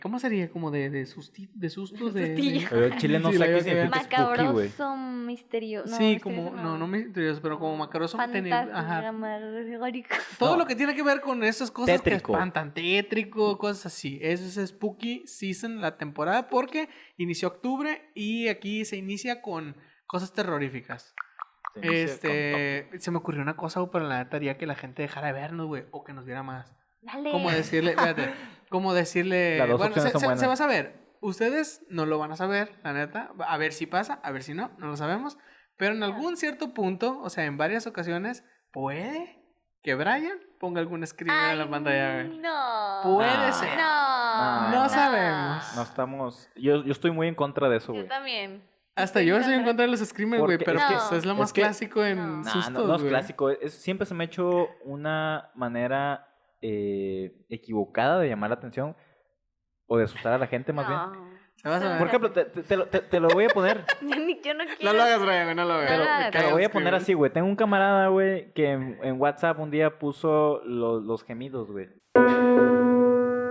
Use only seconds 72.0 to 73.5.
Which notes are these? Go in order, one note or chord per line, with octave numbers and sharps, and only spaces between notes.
B3
B3